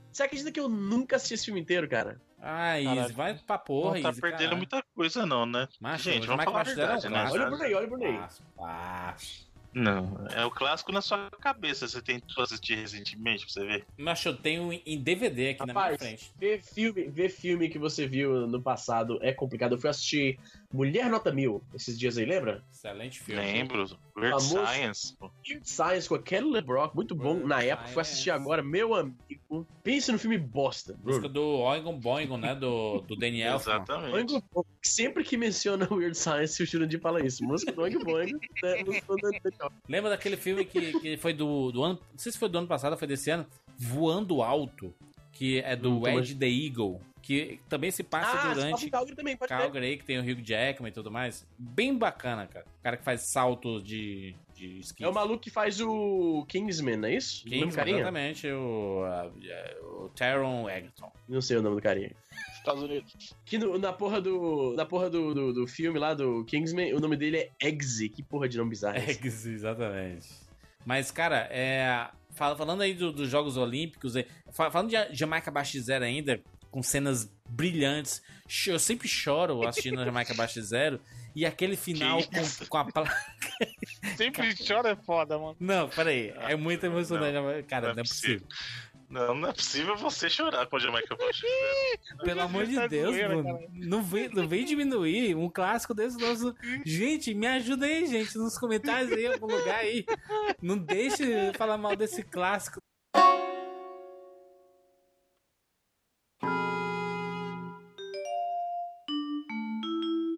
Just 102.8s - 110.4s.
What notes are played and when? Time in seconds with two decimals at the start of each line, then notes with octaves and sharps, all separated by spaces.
103.14 C#4 D4 F4 F#4 C#5
106.43 F2 B2 G#4 B5 F6
107.98 G4
108.14 D5
108.25 F5
109.08 D4
109.50 A3
109.83 E4
110.02 E4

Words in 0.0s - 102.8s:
Você acredita que eu nunca assisti esse filme inteiro, cara? Ah, Caralho. vai pra porra, não tá Easy, perdendo caralho. muita coisa, não, né? Macho, Gente, vamos falar a é verdade, né? Olha o Brunei, olha o Brunei. Passo, passo. Não, é o clássico na sua cabeça. Você tentou assistir recentemente pra você ver. Mas eu tenho em DVD aqui na minha Rapaz, frente. ver filme, ver filme que você viu no passado é complicado. Eu fui assistir Mulher Nota Mil esses dias aí, lembra? Excelente filme. Lembro. Weird. Science. pô. Weird Science com a Kelly LeBrock, muito bom Weird na época. Fui Science. assistir agora, meu amigo. Pense no filme bosta. Música do Oingon Boingon, né? Do, do Elfman. Exatamente. Oingo. Sempre que menciona Weird Science, o Jurandir fala isso. Música do Oingo Boingo. né? Música do- Lembra daquele filme que, que foi do, do ano. Não sei se foi do ano passado ou foi desse ano. Voando Alto. Que é do Hum, tô Ed the Eagle. Que também se passa Ah, durante Calgary também, pode ver. Calgary aí, que tem o Hugh Jackman e tudo mais. Bem bacana, cara. O cara que faz saltos de, de esqui. É o maluco que faz o Kingsman, não é isso? O nome King, do carinha? exatamente, o, a- o Taron Egerton. Não sei o nome do carinha. Estados Unidos. Que no- na porra do. Na porra do, do, do filme lá do Kingsman, o nome dele é Eggsy. Que porra de nome bizarro. é esse? Eggs, exatamente. Mas, cara, é. fal- Falando aí do- dos Jogos Olímpicos, é, fa- falando de Jamaica Baixo Zero ainda, com cenas brilhantes. Eu sempre choro assistindo a Jamaica Baixo Zero. E aquele final com, com a placa. Sempre chora é foda, mano. Não, peraí. É muito emocionante. Cara, não é possível. Não, não é possível você chorar com a Jamaica Baixo. Pelo amor de Tá Deus, cara. Não vem, não vem diminuir um clássico desse nosso. Gente, me ajuda aí, gente, nos comentários aí, em algum lugar aí. Não deixe falar mal desse clássico,